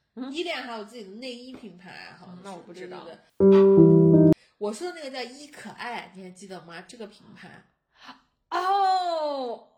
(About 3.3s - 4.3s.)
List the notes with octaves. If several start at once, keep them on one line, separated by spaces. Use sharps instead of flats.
G3
E3
D#4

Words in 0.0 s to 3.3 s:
依恋还有自己的内衣品牌，好像是嗯那我不知道